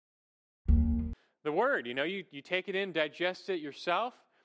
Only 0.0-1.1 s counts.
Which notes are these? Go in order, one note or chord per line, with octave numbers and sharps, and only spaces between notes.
D#2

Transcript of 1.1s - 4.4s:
the word. You know, you, you take it in, digest it yourself,